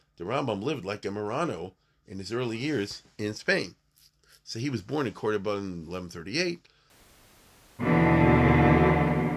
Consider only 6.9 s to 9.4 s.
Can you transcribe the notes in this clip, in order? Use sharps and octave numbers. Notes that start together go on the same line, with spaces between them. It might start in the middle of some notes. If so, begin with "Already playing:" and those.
D#2 B2 D3 E3